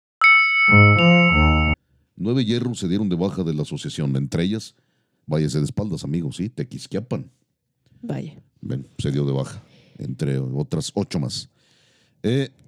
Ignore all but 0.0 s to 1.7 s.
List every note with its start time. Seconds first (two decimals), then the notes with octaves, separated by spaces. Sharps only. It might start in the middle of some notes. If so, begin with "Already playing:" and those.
0.21 E6 C#7
0.69 G#2
0.99 F3 F7
1.33 D#2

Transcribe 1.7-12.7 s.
Nueve hierros se dieron de baja de la asociación, entre ellas, váyase de espaldas, amigos, sí, Tequisquiapan. Vaya. Ven, se dio de baja, entre otras ocho más. Eh,